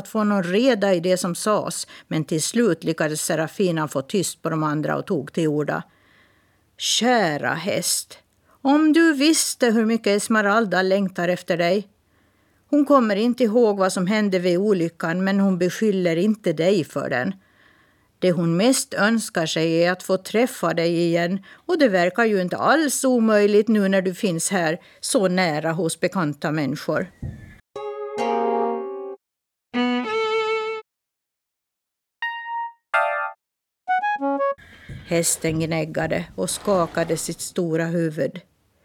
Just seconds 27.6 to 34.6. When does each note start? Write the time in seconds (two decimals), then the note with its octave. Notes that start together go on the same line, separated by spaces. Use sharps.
27.76 G#4 C#5
28.18 A#3 C4 C#4 G4
29.74 B3
30.07 A4
32.22 A#5
32.94 D5 E5 F5 G5 A5 D#6
33.89 F#5
34.03 G#5
34.21 C#4
34.39 C#5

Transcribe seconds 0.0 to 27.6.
att få någon reda i det som sades. Men till slut lyckades Serafina få tyst på de andra och tog till orda. Kära häst, om du visste hur mycket Esmeralda längtar efter dig. Hon kommer inte ihåg vad som hände vid olyckan men hon beskyller inte dig för den. Det hon mest önskar sig är att få träffa dig igen och det verkar ju inte alls omöjligt nu när du finns här så nära hos bekanta människor.